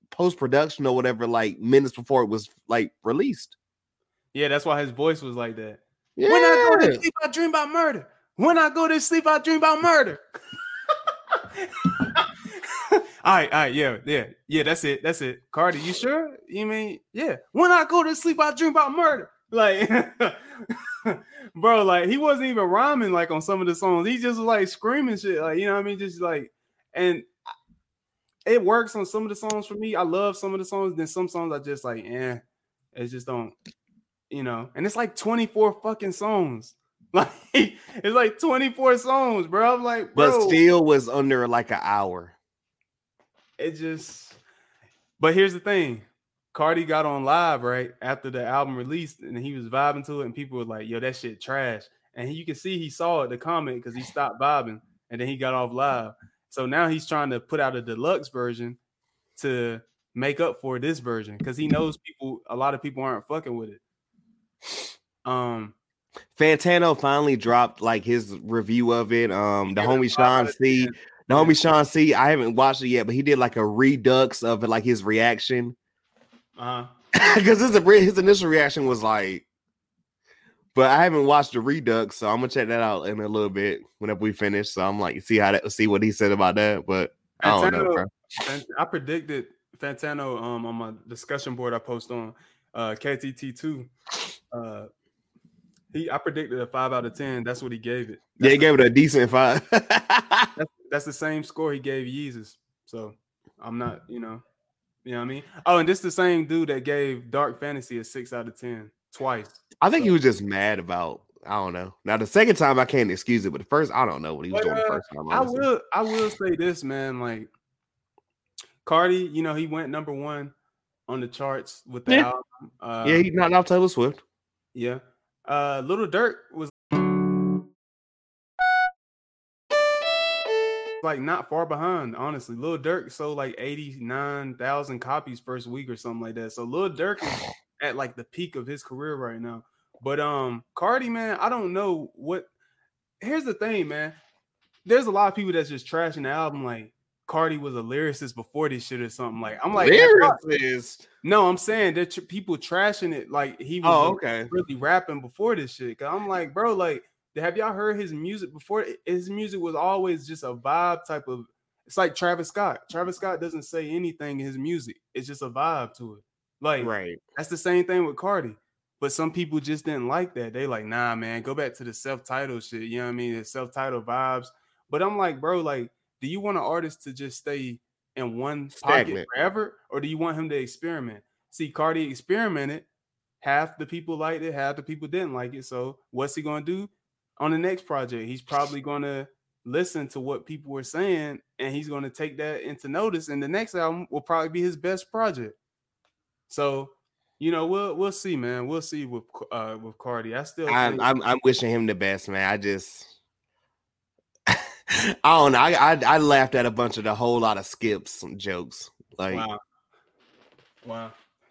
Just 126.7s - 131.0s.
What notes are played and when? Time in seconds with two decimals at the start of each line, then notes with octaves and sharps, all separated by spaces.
126.92 D3 F#3
128.59 F#5
129.71 D5
130.04 E5
130.47 A4